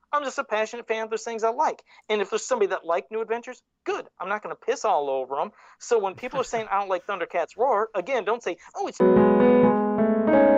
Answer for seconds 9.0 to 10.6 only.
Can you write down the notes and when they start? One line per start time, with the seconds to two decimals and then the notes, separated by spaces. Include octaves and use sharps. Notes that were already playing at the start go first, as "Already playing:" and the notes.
Already playing: F#3 G#3 B3
9.16 G#3
9.40 B3
9.63 G#3
9.98 A3
10.27 D#4
10.33 C#4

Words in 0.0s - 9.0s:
I'm just a passionate fan of those things I like. And if there's somebody that liked New Adventures, good. I'm not going to piss all over them. So when people are saying I don't like Thundercats Roar, again, don't say, oh, it's